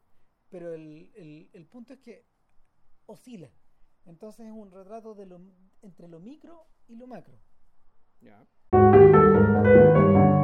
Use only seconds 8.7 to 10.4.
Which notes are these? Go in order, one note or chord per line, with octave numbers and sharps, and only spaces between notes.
G#2 F#4
D#3 G4
G3 A4
G#2 A#4
G#2
B4
D#3
G2 C#5
D3